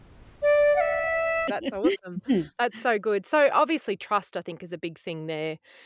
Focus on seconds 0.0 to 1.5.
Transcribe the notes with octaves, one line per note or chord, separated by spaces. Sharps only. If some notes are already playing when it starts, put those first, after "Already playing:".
D5
F#5
E5